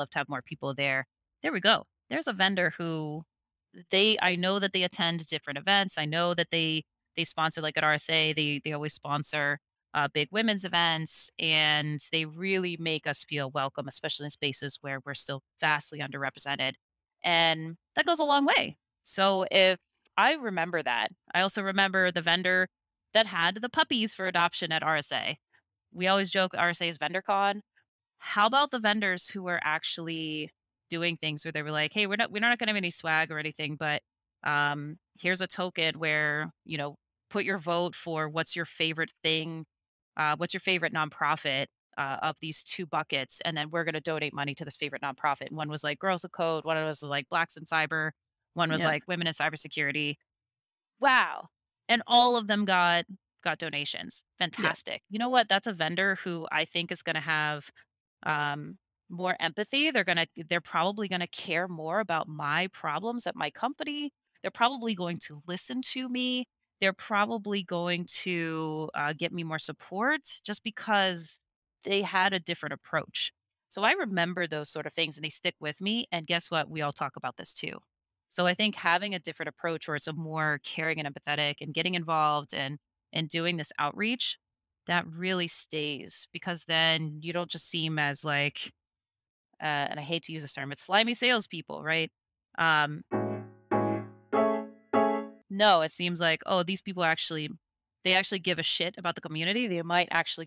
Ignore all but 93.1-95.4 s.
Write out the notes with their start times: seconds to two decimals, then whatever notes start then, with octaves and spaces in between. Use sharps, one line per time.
93.11 A2 E3 G#3 C#4 F#4
93.71 A2 E3 G#3 C#4 F#4
94.33 A3 C#4 G#4 C#5 E5
94.93 A3 C#4 G#4 C#5 E5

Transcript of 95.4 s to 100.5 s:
no, it seems like, oh, these people actually, they actually give a shit about the community. They might actually